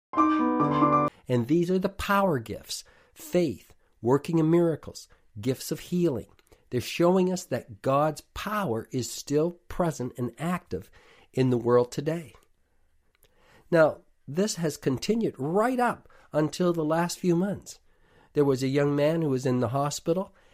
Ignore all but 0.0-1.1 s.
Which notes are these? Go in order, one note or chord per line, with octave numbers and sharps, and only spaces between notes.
C6
D#4 D6
B3
D3 D6
C6
D4 D6
D6